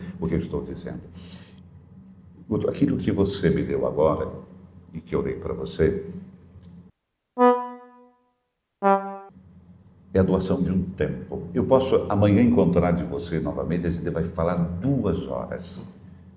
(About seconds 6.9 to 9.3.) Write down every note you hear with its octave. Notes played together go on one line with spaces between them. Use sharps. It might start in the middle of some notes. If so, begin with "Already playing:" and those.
B3
G3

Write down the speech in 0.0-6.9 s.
o que eu estou dizendo. Aquilo que você me deu agora e que eu dei para você